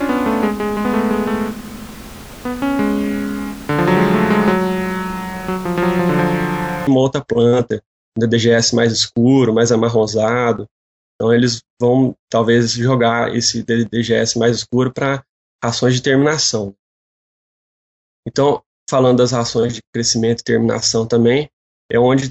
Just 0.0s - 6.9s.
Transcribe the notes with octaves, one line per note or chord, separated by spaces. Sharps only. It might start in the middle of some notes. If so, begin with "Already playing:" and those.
Already playing: C#4 D4 F4
B3
A3
G#3
G#3
G#3
B3
A3
G#3
A3
B3
C#4
G#3
D3
F3
F#3
G#3
A3
G#3
F#3
F#3
F3
F3
F#3
F3
D3
F3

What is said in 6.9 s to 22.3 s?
uma outra planta, um DDGS mais escuro, mais amarronzado. Então, eles vão talvez jogar esse DDGS mais escuro para rações de terminação. Então, falando das rações de crescimento e terminação também, é onde